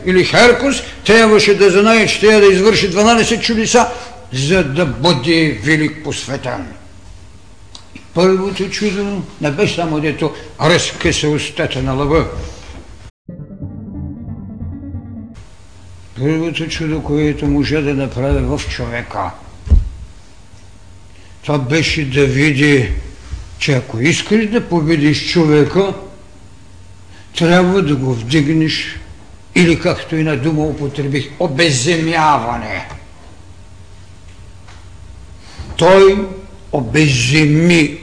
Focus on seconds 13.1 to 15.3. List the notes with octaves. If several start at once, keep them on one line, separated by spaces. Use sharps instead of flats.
G2 D3 F3
D3
G3
G2 D3 C#4
A#3
A3
G3
E2 C#3 D4
C#4
A#3
G2 D3 A3
G3
A3
F2 D3 A#3
C#4
C#4
G2 D3 A#3
A#3
A3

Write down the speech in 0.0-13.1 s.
или Херкус, трябваше да знае, че трябва да извърши 12 чудеса, за да бъде велик посветен. И първото чудо не бе само дето разкъса устата на лъва.